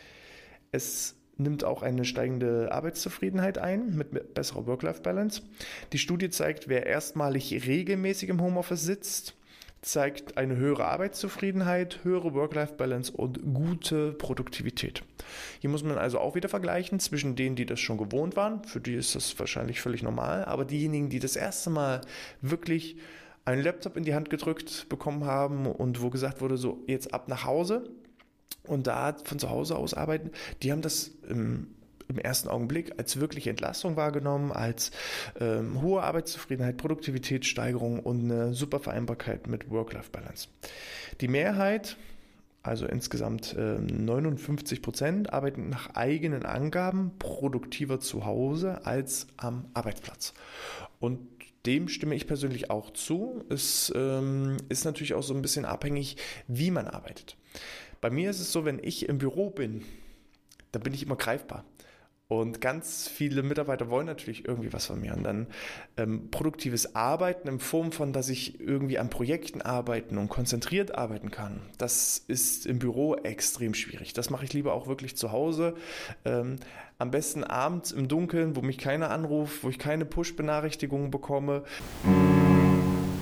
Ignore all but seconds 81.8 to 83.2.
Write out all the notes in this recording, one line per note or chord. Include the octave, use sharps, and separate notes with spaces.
F#2 D3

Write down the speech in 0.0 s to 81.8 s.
Es nimmt auch eine steigende Arbeitszufriedenheit ein mit besserer Work-Life-Balance. Die Studie zeigt, wer erstmalig regelmäßig im Homeoffice sitzt, zeigt eine höhere Arbeitszufriedenheit, höhere Work-Life-Balance und gute Produktivität. Hier muss man also auch wieder vergleichen zwischen denen, die das schon gewohnt waren, für die ist das wahrscheinlich völlig normal, aber diejenigen, die das erste Mal wirklich einen Laptop in die Hand gedrückt bekommen haben und wo gesagt wurde, so jetzt ab nach Hause, und da von zu Hause aus arbeiten, die haben das im, im ersten Augenblick als wirkliche Entlastung wahrgenommen, als ähm, hohe Arbeitszufriedenheit, Produktivitätssteigerung und eine super Vereinbarkeit mit Work-Life-Balance. Die Mehrheit, also insgesamt äh, 59 Prozent, arbeiten nach eigenen Angaben produktiver zu Hause als am Arbeitsplatz. Und dem stimme ich persönlich auch zu. Es ähm, ist natürlich auch so ein bisschen abhängig, wie man arbeitet. Bei mir ist es so, wenn ich im Büro bin, dann bin ich immer greifbar. Und ganz viele Mitarbeiter wollen natürlich irgendwie was von mir. Und dann ähm, produktives Arbeiten in Form von, dass ich irgendwie an Projekten arbeiten und konzentriert arbeiten kann, das ist im Büro extrem schwierig. Das mache ich lieber auch wirklich zu Hause. Ähm, am besten abends im Dunkeln, wo mich keiner anruft, wo ich keine Push-Benachrichtigungen bekomme,